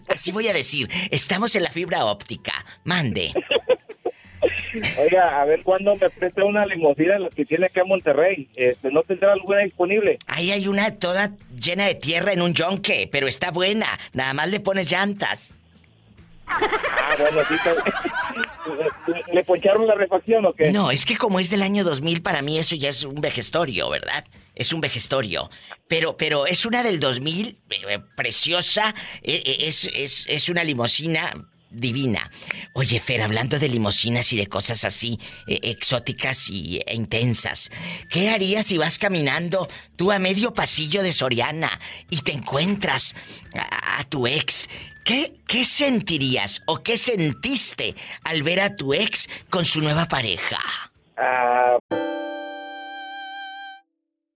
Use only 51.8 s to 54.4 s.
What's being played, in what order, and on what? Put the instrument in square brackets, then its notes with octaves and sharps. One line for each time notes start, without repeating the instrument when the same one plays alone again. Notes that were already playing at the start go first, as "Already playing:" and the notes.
[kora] D4 E5 [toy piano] E4 B4 C5 [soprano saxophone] G5